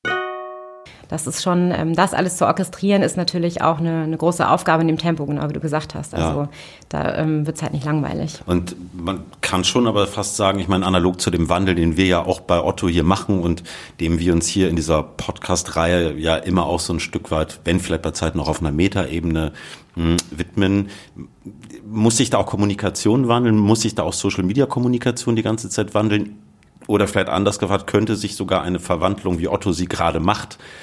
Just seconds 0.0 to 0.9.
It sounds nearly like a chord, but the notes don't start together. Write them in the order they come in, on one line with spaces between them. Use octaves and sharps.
F#5 D#5 F#4